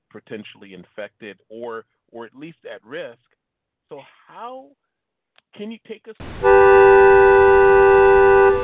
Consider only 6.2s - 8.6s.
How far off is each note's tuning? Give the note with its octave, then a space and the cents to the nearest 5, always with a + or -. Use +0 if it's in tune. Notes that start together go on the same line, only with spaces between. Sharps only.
G4 +0 B4 +0 A5 -10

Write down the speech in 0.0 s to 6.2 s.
potentially infected, or or at least at risk. So how can you take us